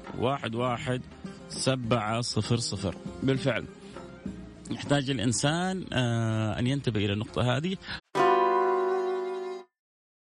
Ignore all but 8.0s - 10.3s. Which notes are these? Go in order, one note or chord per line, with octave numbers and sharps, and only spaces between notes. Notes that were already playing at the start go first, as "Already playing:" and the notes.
G3 B3 F4 F#4